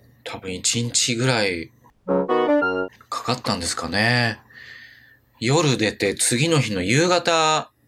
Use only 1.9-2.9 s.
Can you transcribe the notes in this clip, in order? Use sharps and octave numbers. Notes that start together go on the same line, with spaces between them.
C#2 C#3 F#3
D#3 B3 F#4
D4
F#2 F6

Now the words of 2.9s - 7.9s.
かかったんですかね。夜出て次の日の夕方、